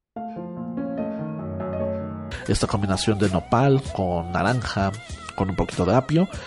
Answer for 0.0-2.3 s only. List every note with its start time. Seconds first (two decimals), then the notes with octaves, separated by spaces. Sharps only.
0.16 A3 F5
0.36 F3
0.56 A#2
0.77 C#4
0.98 A3 D#5
1.19 D#3
1.39 F#2
1.60 F#2
1.73 D#5
1.80 A3 C#5
2.01 D#3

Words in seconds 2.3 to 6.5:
Esta combinación de nopal con naranja, con un poquito de apio,